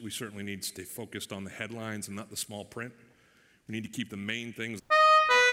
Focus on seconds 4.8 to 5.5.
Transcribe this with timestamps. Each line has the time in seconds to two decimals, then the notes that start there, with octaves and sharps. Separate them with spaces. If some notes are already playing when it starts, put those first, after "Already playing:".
4.91 D#5
5.30 B4